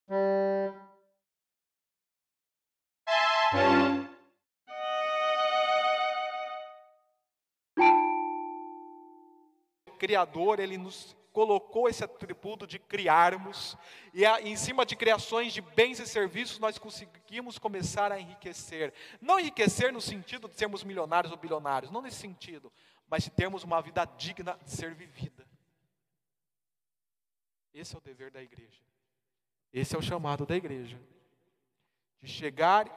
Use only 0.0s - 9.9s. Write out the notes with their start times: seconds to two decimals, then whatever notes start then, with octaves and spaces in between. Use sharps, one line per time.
0.10 G3
3.07 E5 G#5 A5 C6
3.51 G2 C#4 F4 A5
4.72 D#5 F#5
7.77 D#4 F4 G5 A5 D7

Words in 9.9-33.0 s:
criador, Ele nos colocou esse atributo de criarmos, e em cima de criações de bens e serviços nós conseguimos começar a enriquecer. Não enriquecer no sentido de sermos milionários ou bilionários, não nesse sentido, mas de termos uma vida digna de ser vivida. Esse é o dever da igreja. Esse é o chamado da igreja. De chegar